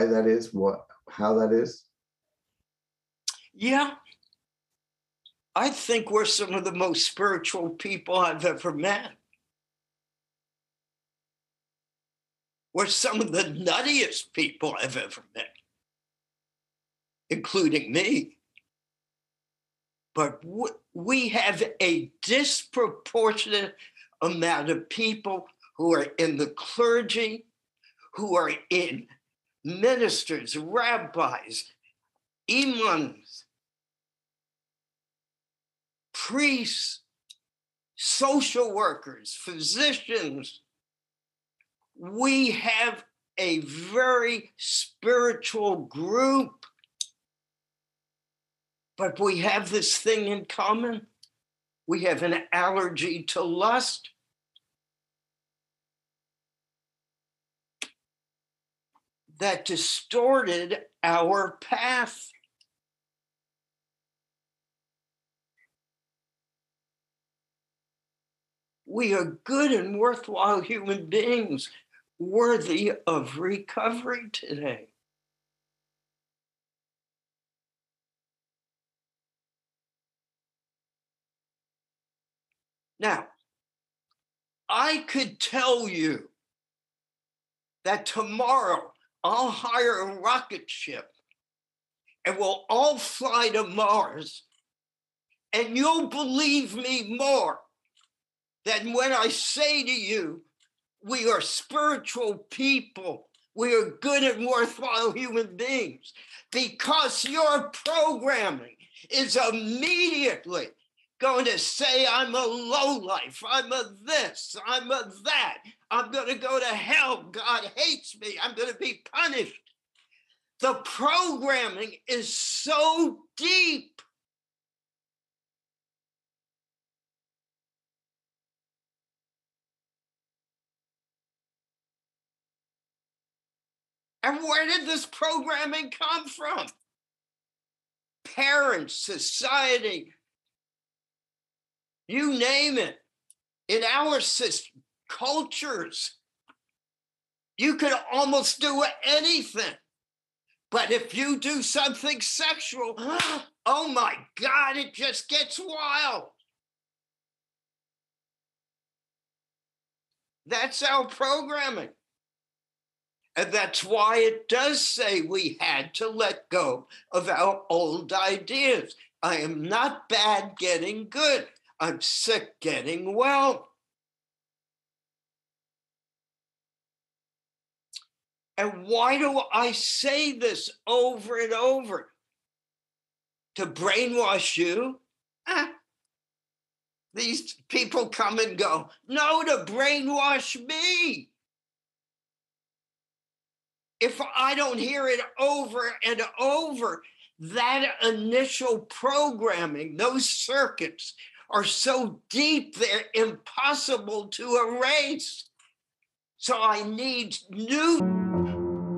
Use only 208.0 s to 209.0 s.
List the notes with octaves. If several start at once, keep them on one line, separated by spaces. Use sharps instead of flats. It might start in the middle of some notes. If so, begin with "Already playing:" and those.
Already playing: A2 F#3
F2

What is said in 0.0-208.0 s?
that is? What, how that is? Yeah, I think we're some of the most spiritual people I've ever met. We're some of the nuttiest people I've ever met, including me. But we have a disproportionate amount of people who are in the clergy, who are in ministers, rabbis, imams, priests, social workers, physicians. We have a very spiritual group, but we have this thing in common. We have an allergy to lust. That distorted our path. We are good and worthwhile human beings worthy of recovery today. Now, I could tell you that tomorrow I'll hire a rocket ship and we'll all fly to Mars, and you'll believe me more that when I say to you, we are spiritual people, we are good and worthwhile human beings, because your programming is immediately going to say, I'm a low life, I'm a this, I'm a that, I'm going to go to hell, God hates me, I'm going to be punished. The programming is so deep And where did this programming come from? Parents, society, you name it. In our system, cultures, you could almost do anything. But if you do something sexual, oh my God, it just gets wild. That's our programming. And that's why it does say we had to let go of our old ideas. I am not bad getting good. I'm sick getting well. And why do I say this over and over? To brainwash you? Ah. These people come and go. No, to brainwash me if I don't hear it over and over, that initial programming, those circuits are so deep, they're impossible to erase. So I need new